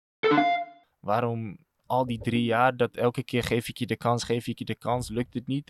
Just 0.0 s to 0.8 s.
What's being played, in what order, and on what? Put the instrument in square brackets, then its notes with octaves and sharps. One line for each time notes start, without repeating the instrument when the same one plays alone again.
[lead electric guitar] A4
D4
F5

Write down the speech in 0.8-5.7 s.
Waarom al die drie jaar, dat elke keer geef ik je de kans, geef ik je de kans, lukt het niet.